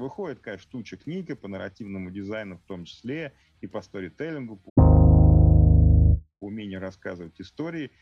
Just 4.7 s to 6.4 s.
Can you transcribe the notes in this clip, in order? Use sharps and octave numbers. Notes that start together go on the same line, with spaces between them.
G#1 D#2 D#3 C4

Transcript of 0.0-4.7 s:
Выходит, конечно, туча книг и по нарративному дизайну в том числе, и по сторителлингу, по